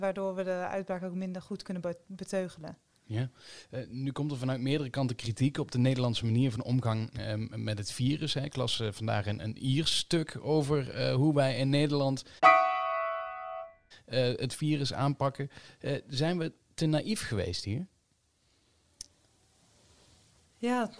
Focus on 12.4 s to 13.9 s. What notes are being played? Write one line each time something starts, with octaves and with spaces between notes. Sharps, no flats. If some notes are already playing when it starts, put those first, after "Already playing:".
E5 F#5 C#6 D#6 B6 D7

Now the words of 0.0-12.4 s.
waardoor we de uitbraak ook minder goed kunnen beteugelen. Ja. Uh, nu komt er vanuit meerdere kanten kritiek op de Nederlandse manier van omgang uh, met het virus. Hè. Ik las uh, vandaag een, een Iers stuk over hoe wij in Nederland